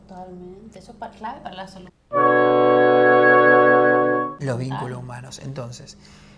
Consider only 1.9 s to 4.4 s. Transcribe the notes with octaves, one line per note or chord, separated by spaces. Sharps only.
B2 D3 C#5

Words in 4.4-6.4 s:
Los vínculos humanos. Entonces,